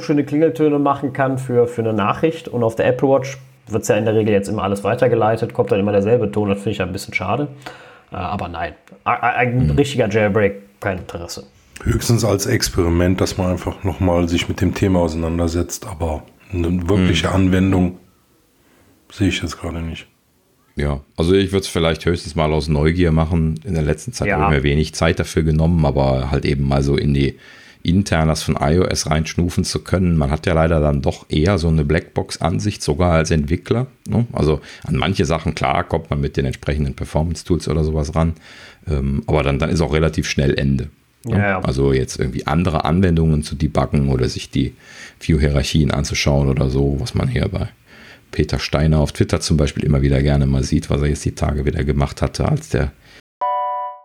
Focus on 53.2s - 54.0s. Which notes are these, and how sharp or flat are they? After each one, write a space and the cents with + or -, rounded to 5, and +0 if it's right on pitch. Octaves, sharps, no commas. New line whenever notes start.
D5 +5 F#5 +0 B5 +0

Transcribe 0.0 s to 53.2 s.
schöne Klingeltöne machen kann für, für eine Nachricht und auf der Apple Watch wird es ja in der Regel jetzt immer alles weitergeleitet, kommt dann immer derselbe Ton, das finde ich ein bisschen schade. Äh, aber nein, ein mhm. richtiger Jailbreak, kein Interesse. Höchstens als Experiment, dass man einfach nochmal sich mit dem Thema auseinandersetzt, aber eine wirkliche mhm. Anwendung sehe ich jetzt gerade nicht. Ja, also ich würde es vielleicht höchstens mal aus Neugier machen. In der letzten Zeit ja. habe ich mir wenig Zeit dafür genommen, aber halt eben mal so in die Internas von iOS reinschnufen zu können. Man hat ja leider dann doch eher so eine Blackbox-Ansicht, sogar als Entwickler. Ne? Also an manche Sachen, klar, kommt man mit den entsprechenden Performance-Tools oder sowas ran. Ähm, aber dann, dann ist auch relativ schnell Ende. Ja, ja. Also jetzt irgendwie andere Anwendungen zu debuggen oder sich die View-Hierarchien anzuschauen oder so, was man hier bei Peter Steiner auf Twitter zum Beispiel immer wieder gerne mal sieht, was er jetzt die Tage wieder gemacht hatte, als der